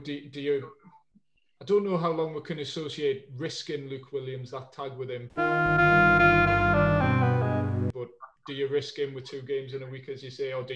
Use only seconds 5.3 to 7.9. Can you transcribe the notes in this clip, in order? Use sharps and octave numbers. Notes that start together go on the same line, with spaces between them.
D#3 F4
G1
F4
G2
D#3 F4
G2 F4
G2 D4
B2 C4
B3
B2
G#3
B2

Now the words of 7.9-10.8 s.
but do you risk him with two games in a week, as you say, or do